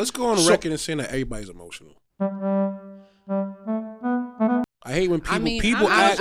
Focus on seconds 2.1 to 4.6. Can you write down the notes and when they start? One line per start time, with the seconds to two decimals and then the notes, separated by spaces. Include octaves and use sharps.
2.20 G3
2.38 G3
3.29 G3
3.67 A3
4.04 B3
4.40 A3
4.48 B3